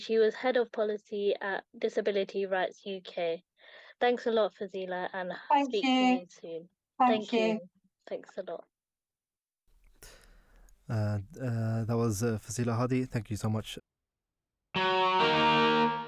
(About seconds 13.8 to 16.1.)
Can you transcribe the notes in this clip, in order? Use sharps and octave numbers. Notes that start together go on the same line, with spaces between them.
F#3
A#3 D#4 A#4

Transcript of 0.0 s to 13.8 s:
She was head of policy at Disability Rights UK. Thanks a lot, Fazila, and Thank speak to you. you soon. Thank, Thank you. you. Thanks a lot. Uh, uh, that was uh, Fazila Hadi. Thank you so much